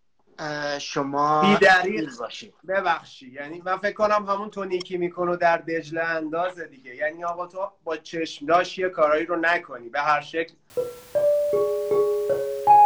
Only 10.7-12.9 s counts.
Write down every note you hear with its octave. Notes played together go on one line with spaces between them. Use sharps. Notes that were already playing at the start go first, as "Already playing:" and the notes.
B4
D5
G#4
G#4
C#5
G#5